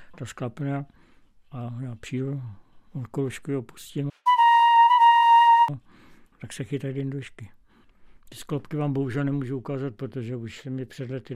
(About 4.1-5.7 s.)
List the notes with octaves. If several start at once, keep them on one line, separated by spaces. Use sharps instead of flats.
B5
A#5
B5
A#5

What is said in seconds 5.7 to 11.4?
a tak se chytají jen došky. Ty sklopky vám bohužel nemůžu ukázat, protože už jsem je před lety